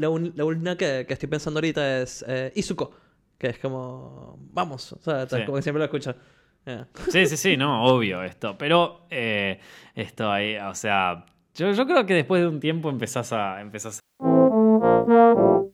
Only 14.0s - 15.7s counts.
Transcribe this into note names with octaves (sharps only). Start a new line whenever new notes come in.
A1 A2 E3 C4
A3
A#1 A#2 F3 A#3
A#3
A#1 A2 F3 G3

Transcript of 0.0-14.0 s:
la última que, que estoy pensando ahorita es eh, Izuko. Que es como... Vamos. O sea, Sí. como que siempre lo escuchas. Eh. Sí, sí, sí, no, obvio esto. Pero eh, esto ahí, o sea, yo, yo creo que después de un tiempo empezás a, empezás